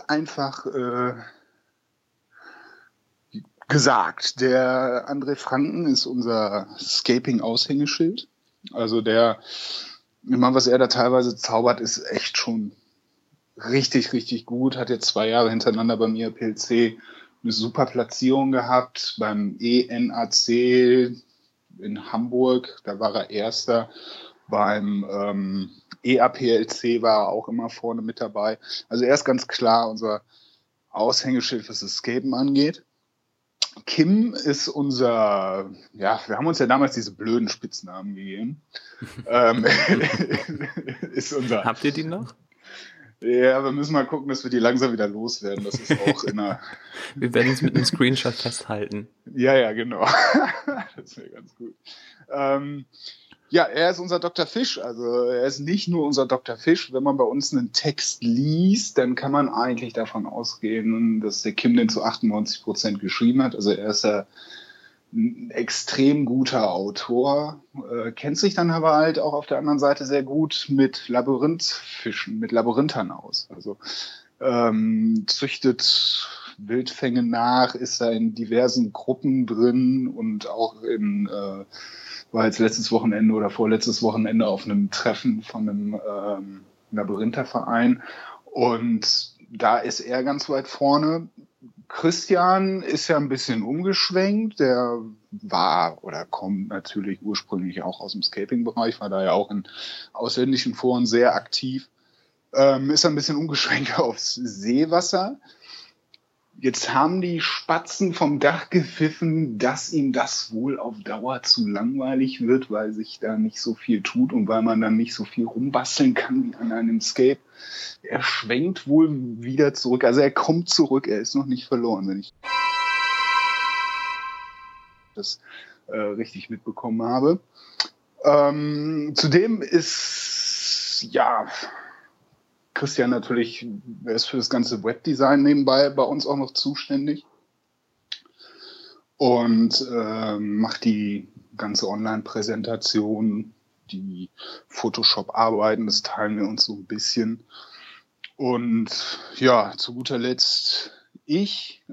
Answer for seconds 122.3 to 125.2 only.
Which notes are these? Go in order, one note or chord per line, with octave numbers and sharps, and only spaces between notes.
B5 C6 E6 G6 B6 D7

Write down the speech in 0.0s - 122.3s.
einfach äh, gesagt. Der André Franken ist unser Scaping-Aushängeschild. Also der, immer was er da teilweise zaubert, ist echt schon richtig, richtig gut. Hat jetzt zwei Jahre hintereinander bei mir PLC eine super Platzierung gehabt beim ENAC in Hamburg. Da war er Erster. Beim ähm, EAPLC war auch immer vorne mit dabei. Also er ist ganz klar unser Aushängeschild, was das Skaten angeht. Kim ist unser, ja, wir haben uns ja damals diese blöden Spitznamen gegeben. ähm, ist unser. Habt ihr die noch? Ja, wir müssen mal gucken, dass wir die langsam wieder loswerden. Das ist auch in einer. wir werden es mit einem Screenshot festhalten. Ja, ja, genau. das wäre ganz gut. Ähm, ja, er ist unser Dr. Fisch. Also er ist nicht nur unser Dr. Fisch. Wenn man bei uns einen Text liest, dann kann man eigentlich davon ausgehen, dass der Kim den zu 98 Prozent geschrieben hat. Also er ist ja ein extrem guter Autor, äh, kennt sich dann aber halt auch auf der anderen Seite sehr gut mit Labyrinthfischen, mit Labyrinthern aus. Also ähm, züchtet Wildfänge nach, ist da in diversen Gruppen drin und auch in äh, war jetzt letztes Wochenende oder vorletztes Wochenende auf einem Treffen von einem ähm, Labyrintherverein und da ist er ganz weit vorne. Christian ist ja ein bisschen umgeschwenkt. Der war oder kommt natürlich ursprünglich auch aus dem Scaping-Bereich, war da ja auch in ausländischen Foren sehr aktiv. Ähm, ist ein bisschen umgeschwenkt aufs Seewasser. Jetzt haben die Spatzen vom Dach gepfiffen, dass ihm das wohl auf Dauer zu langweilig wird, weil sich da nicht so viel tut und weil man dann nicht so viel rumbasteln kann wie an einem Scape. Er schwenkt wohl wieder zurück. Also er kommt zurück, er ist noch nicht verloren, wenn ich